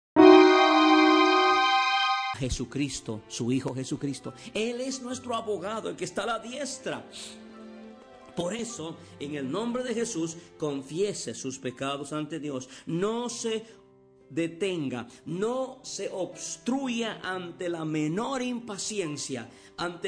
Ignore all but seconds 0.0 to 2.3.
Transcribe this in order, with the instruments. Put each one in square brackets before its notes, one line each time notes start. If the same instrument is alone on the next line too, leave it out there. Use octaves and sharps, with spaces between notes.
[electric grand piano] D#4 E4 F#4 [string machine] G5 C6 D#6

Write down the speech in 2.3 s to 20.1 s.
Jesucristo, su Hijo Jesucristo. Él es nuestro abogado, el que está a la diestra. Por eso, en el nombre de Jesús, confiese sus pecados ante Dios. No se detenga, no se obstruya ante la menor impaciencia, ante